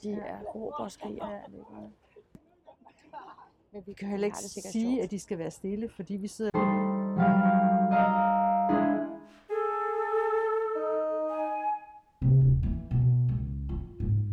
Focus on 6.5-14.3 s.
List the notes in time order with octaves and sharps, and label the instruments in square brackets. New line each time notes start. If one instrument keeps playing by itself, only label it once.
[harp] G3 A3 D#4 A4 C5
F#3 G3 F5
D5 D#5 F5 A#5 E6
G#3 D4 E4 G#4 B4
[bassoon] G#4 [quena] A4
[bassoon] D#4
[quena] G#5
[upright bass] C3
D#1
E3
B2
C#2
F4
G#2